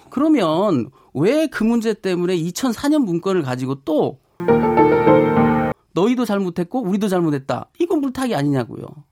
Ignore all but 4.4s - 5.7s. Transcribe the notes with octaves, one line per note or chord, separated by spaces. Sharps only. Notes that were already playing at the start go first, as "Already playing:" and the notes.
Already playing: F3
D#2 A#4
A4
D#3 A4
A#4
D#3 A4 C5
D#2